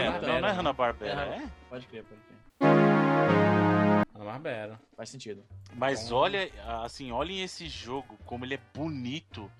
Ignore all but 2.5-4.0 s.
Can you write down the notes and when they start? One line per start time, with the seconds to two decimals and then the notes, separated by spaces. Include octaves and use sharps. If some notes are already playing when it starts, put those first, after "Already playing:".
2.60 D#3 G#3 C#4 F4
3.26 G#2 F3 G#3 D#4